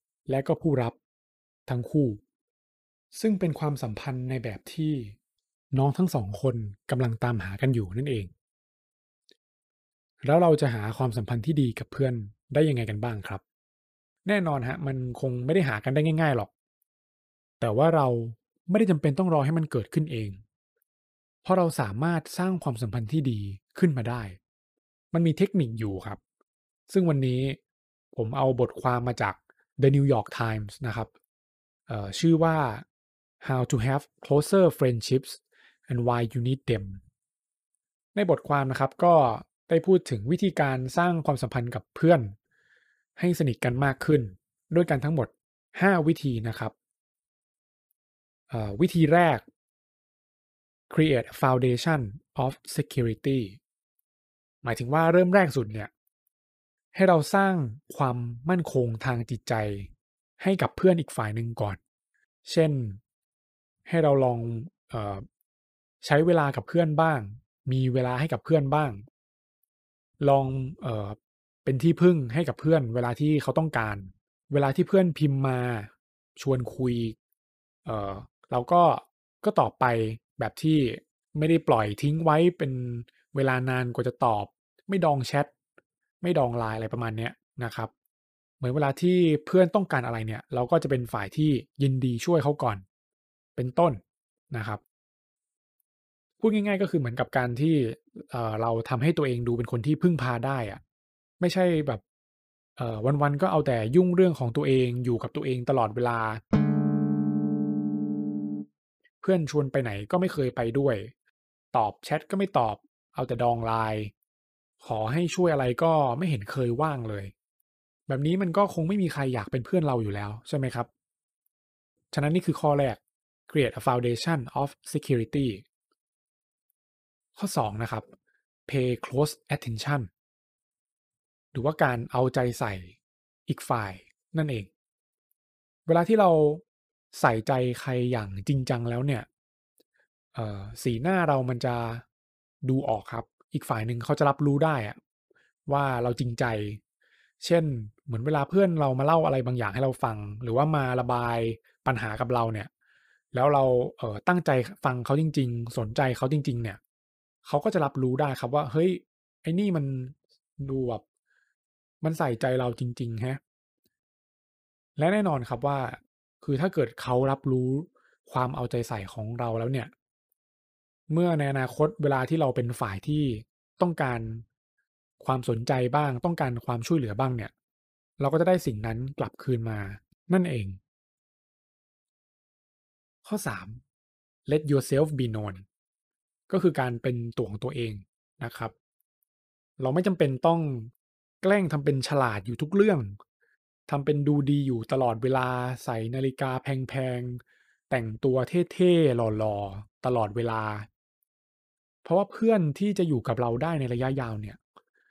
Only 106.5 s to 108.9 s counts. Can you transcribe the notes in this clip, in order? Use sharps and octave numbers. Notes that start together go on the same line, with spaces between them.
D3 G#3 A3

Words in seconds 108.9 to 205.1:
เพื่อนชวนไปไหนก็ไม่เคยไปด้วยตอบแชทก็ไม่ตอบเอาแต่ดองไลน์ขอให้ช่วยอะไรก็ไม่เห็นเคยว่างเลยแบบนี้มันก็คงไม่มีใครอยากเป็นเพื่อนเราอยู่แล้วใช่ไหมครับฉะนั้นนี่คือข้อแรก create a foundation of security ข้อ 2 นะครับ pay close attention หรือว่าการเอาใจใส่อีกฝ่ายนั่นเองเวลาที่เราใส่ใจใครอย่างจริงจังแล้วเนี่ยสีหน้าเรามันจะดูออกครับ อีกฝ่ายหนึ่งเขาจะรับรู้ได้อะว่าเราจริงใจเช่นเหมือนเวลาเพื่อนเรามาเล่าอะไรบางอย่างให้เราฟัง หรือว่ามาระบายปัญหากับเราเนี่ยแล้วเราเออตั้งใจฟังเขาจริง ๆ สนใจเขาจริง ๆ เนี่ยเขาก็จะรับรู้ได้ครับว่า เฮ้ยไอ้นี่มันดูแบบมันใส่ใจเราจริงๆฮะและแน่นอนครับว่าคือถ้าเกิดเขารับรู้ความเอาใจใส่ของเราแล้วเนี่ยเมื่อในอนาคตเวลาที่เราเป็นฝ่ายที่ต้องการความสนใจบ้างต้องการความช่วยเหลือบ้างเนี่ยเราก็จะได้สิ่งนั้นกลับคืนมานั่นเองข้อ 3 let yourself be known ก็คือการเป็นตัวของตัวเองนะครับเราไม่จำเป็นต้องแกล้งทำเป็นฉลาดอยู่ทุกเรื่องทำเป็นดูดีอยู่ตลอดเวลาใส่นาฬิกาแพงๆ แต่งตัวเท่ๆหล่อๆ ตลอดเวลาเพราะว่าเพื่อนที่จะอยู่กับเราได้ในระยะยาวเนี่ย